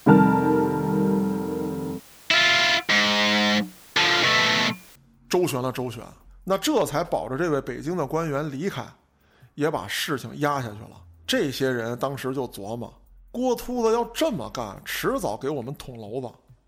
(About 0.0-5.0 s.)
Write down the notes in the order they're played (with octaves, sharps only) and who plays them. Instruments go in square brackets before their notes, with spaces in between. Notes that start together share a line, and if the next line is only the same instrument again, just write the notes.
[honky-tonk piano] F1 D#3 G3 A#4 A5 F6
[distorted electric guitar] E4 F4
G#2
D3 F3
B2 A3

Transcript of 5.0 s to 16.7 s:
周旋了周旋，那这才保着这位北京的官员离开，也把事情压下去了。这些人当时就琢磨，郭秃子要这么干，迟早给我们捅娄子。